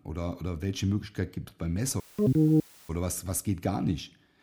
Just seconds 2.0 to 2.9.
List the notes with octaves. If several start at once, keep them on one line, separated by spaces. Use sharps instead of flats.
G#3
C3
D#3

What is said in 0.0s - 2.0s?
Oder, oder welche Möglichkeit gibt es beim Messer?